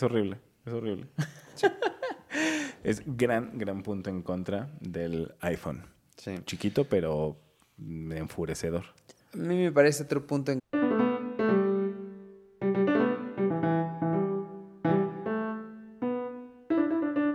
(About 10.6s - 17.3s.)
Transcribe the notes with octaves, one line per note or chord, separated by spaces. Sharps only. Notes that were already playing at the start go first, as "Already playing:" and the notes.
D4
B3
A3
B3
A3
G3
G3
G3
D4
A3
B3
G3
E3
E3
E3
G3
E3
G3
A3
B3
E4
D4
E4
D4
D4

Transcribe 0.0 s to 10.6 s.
horrible, es horrible. es gran, gran punto en contra del iPhone. Sí. Chiquito, pero enfurecedor. A mí me parece otro punto en